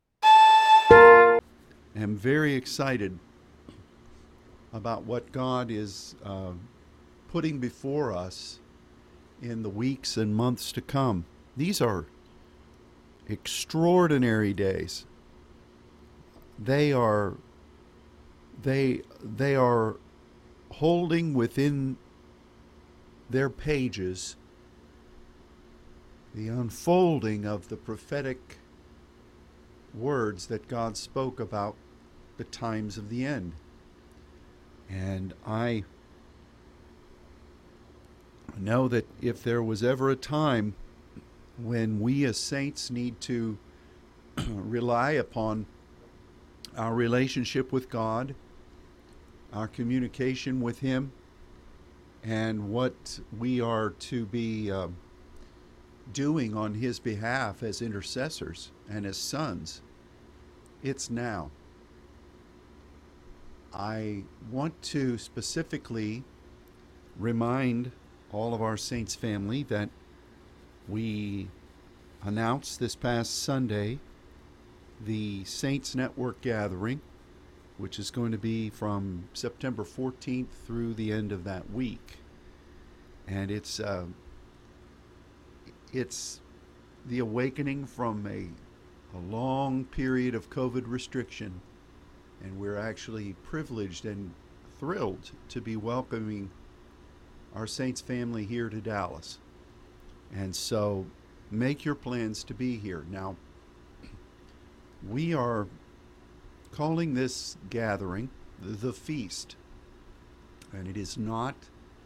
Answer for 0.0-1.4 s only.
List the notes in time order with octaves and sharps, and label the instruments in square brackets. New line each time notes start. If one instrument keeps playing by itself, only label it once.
[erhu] A5
[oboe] F4 [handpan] A#4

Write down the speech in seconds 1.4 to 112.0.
am very excited about what God is uh, putting before us in the weeks and months to come. These are extraordinary days. They are they they are holding within their pages the unfolding of the prophetic words that God spoke about the times of the end. And I know that if there was ever a time when we as saints need to rely upon our relationship with God, our communication with Him, and what we are to be uh, doing on His behalf as intercessors and as sons, it's now. I want to specifically remind all of our Saints family that we announced this past Sunday the Saints Network gathering, which is going to be from September 14th through the end of that week. And it's uh, it's the awakening from a, a long period of COVID restriction and we're actually privileged and thrilled to be welcoming our Saints family here to Dallas. And so make your plans to be here. Now, we are calling this gathering the feast. And it is not